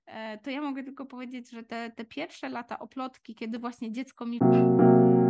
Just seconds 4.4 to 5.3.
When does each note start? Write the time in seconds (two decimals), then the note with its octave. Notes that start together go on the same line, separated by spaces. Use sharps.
4.41 C3 F#3 A#3
4.79 C3 F#3 A#3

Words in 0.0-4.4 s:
to ja mogę tylko powiedzieć, że te, te pierwsze lata oplotki, kiedy właśnie dziecko mi